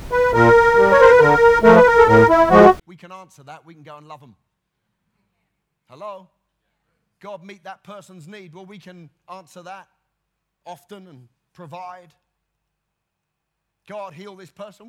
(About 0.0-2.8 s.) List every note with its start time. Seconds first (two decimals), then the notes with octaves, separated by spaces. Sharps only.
0.12 B4
0.34 A#2 A#4
0.77 G3
0.91 C#5
1.00 C5
1.11 B4
1.20 D3 A#4
1.63 F3 A3 A#4
1.76 B4
1.87 A#4
1.98 A4
2.08 A2 A#4
2.29 E4
2.50 F3 G#3 F#4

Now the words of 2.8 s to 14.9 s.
We can answer that. We can go and love them. Hello? God meet that person's need. Well, we can answer that often and provide. God heal this person.